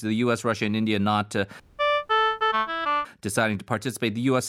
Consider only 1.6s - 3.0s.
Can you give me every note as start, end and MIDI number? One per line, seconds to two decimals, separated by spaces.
1.80 1.98 74
2.10 2.32 69
2.41 2.49 69
2.53 2.62 57
2.68 2.84 64
2.86 3.00 62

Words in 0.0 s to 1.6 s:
The U.S., Russia, and India not uh,